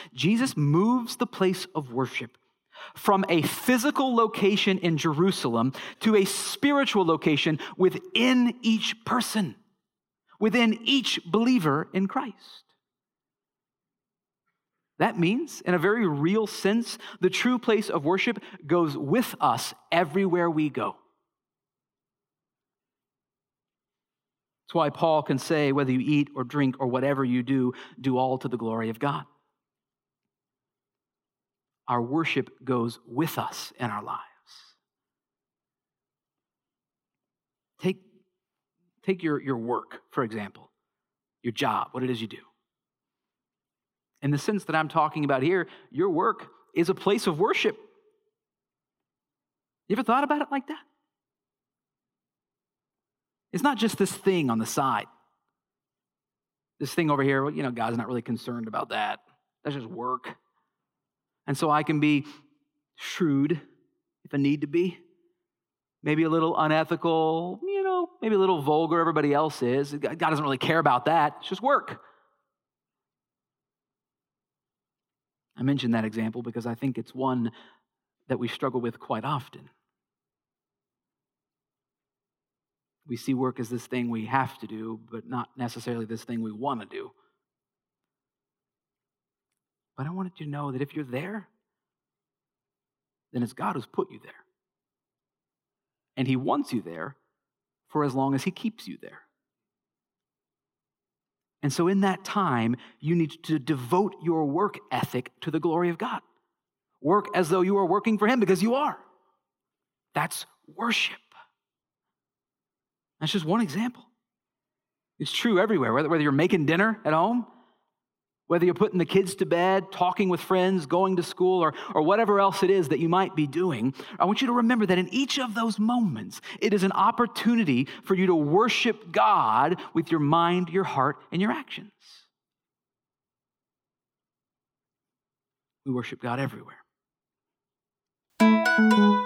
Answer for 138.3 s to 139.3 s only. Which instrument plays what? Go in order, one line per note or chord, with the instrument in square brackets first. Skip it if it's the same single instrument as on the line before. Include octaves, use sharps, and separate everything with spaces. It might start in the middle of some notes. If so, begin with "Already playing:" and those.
[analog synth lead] A3 [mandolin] E4
[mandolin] F#5
[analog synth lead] A3
[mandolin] B4
[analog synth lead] G#3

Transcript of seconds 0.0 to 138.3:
Jesus moves the place of worship from a physical location in Jerusalem to a spiritual location within each person, within each believer in Christ. That means, in a very real sense, the true place of worship goes with us everywhere we go. That's why Paul can say, whether you eat or drink or whatever you do, do all to the glory of God our worship goes with us in our lives. Take, take your, your work, for example, your job, what it is you do. In the sense that I'm talking about here, your work is a place of worship. You ever thought about it like that? It's not just this thing on the side. This thing over here, you know, God's not really concerned about that. That's just work. And so I can be shrewd if I need to be. Maybe a little unethical, you know, maybe a little vulgar, everybody else is. God doesn't really care about that. It's just work. I mention that example because I think it's one that we struggle with quite often. We see work as this thing we have to do, but not necessarily this thing we want to do. But I wanted you to know that if you're there, then it's God who's put you there. And He wants you there for as long as He keeps you there. And so, in that time, you need to devote your work ethic to the glory of God. Work as though you are working for Him because you are. That's worship. That's just one example. It's true everywhere, whether, whether you're making dinner at home Whether you're putting the kids to bed, talking with friends, going to school, or, or whatever else it is that you might be doing, I want you to remember that in each of those moments, it is an opportunity for you to worship God with your mind, your heart, and your actions. We worship God everywhere.